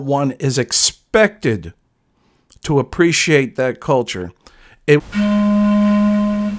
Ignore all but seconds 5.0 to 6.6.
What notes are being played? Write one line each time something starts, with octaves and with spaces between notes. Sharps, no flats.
G#3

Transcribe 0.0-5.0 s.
one is expected to appreciate that culture it